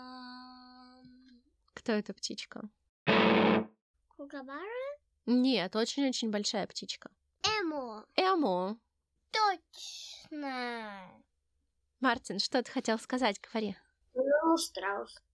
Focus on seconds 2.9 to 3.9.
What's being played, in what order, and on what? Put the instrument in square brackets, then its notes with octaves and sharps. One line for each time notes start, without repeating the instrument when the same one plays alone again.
[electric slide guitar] G2 F#3 A3 E4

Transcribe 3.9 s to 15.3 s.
Кукабара? Нет, очень-очень большая птичка. Эмо. Эмо. Точно. Мартин, что ты хотел сказать? Говори. Ну, страус.